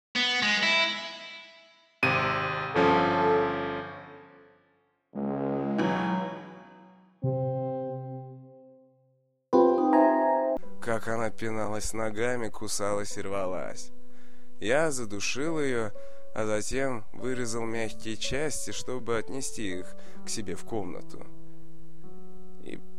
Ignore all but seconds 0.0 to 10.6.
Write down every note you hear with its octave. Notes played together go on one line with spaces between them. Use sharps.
B3
G#3
E4
G#1 C3 D#7
G1 F3 C#4 A4
C#2 G#3
C#2 B2 E3 F#3
C3 C4
C4 F4 G4 B4
D#4
C5 E5 G#5 A#5